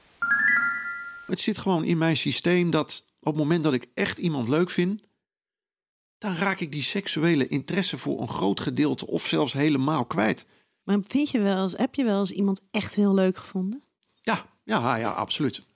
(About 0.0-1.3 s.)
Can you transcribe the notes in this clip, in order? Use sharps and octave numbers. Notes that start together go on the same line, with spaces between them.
F6
G#6
A6
B6
F6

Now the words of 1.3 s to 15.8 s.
Het zit gewoon in mijn systeem dat op het moment dat ik echt iemand leuk vind, dan raak ik die seksuele interesse voor een groot gedeelte of zelfs helemaal kwijt. Maar vind je wel eens, heb je wel eens iemand echt heel leuk gevonden? Ja, ja, absoluut.